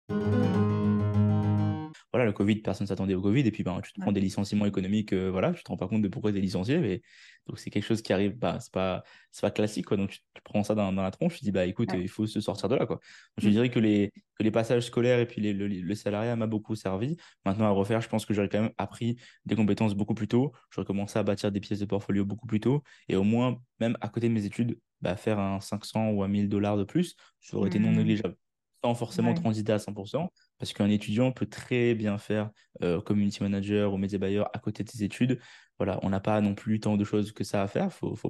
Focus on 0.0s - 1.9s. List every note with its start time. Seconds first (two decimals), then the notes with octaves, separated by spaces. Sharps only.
0.09 D#3 G#3
0.20 G#3
0.25 G#2
0.32 G#3 B3
0.40 D#3 F#3 A3
0.54 G#2 G#3
0.69 D#3
0.84 G#2
0.99 G#2
1.14 G#2
1.29 D#3
1.43 G#2
1.58 D#3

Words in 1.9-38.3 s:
Voilà, le Covid, personne ne s'attendait au Covid. Et puis, ben, tu te prends des licenciements économiques, euh, voilà, tu te rends pas compte de pourquoi tu es licencié. Mais... Donc, c'est quelque chose qui arrive, bah, c'est pas, pas classique, quoi. Donc, tu, prends ça dans, la tronche, tu dis, bah, écoute, il faut se sortir de là, quoi. je mmh. dirais que les, que les passages scolaires et puis les, le, salariat m'a beaucoup servi. Maintenant, à refaire, je pense que j'aurais quand même appris des compétences beaucoup plus tôt. J'aurais commencé à bâtir des pièces de portfolio beaucoup plus tôt. Et au moins, même à côté de mes études, bah, faire un 500 ou un 1000 dollars de plus, ça aurait été non mmh. négligeable. Sans forcément transiter à 100%, parce qu'un étudiant peut très bien faire euh, community manager ou média buyer à côté de ses études. Voilà, on n'a pas non plus tant de choses que ça à faire, faut, faut